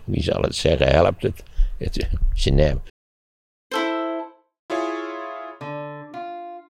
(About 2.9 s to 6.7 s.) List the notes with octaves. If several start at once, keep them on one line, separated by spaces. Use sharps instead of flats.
E4 A4 C5
E4 F4 G#4 C#5
D3
F4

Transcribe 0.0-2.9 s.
Wie zal het zeggen, helpt het? Het Genève.